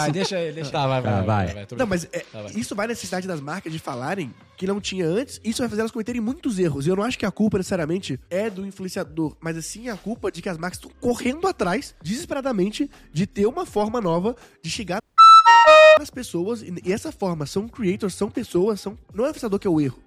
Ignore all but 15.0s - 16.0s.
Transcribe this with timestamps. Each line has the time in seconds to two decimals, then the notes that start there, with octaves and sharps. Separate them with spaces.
15.18 E6
15.46 A#5
15.66 D#5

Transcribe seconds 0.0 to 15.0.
assunto. deixa ele, deixa Tá, vai, vai, Tá, vai. vai. vai, Não, mas é, Tá, isso vai na necessidade das marcas de falarem que não tinha antes. Isso vai fazer elas cometerem muitos erros. E eu não acho que a culpa necessariamente é do influenciador, mas assim a culpa de que as marcas estão correndo atrás, desesperadamente, de ter uma forma nova de chegar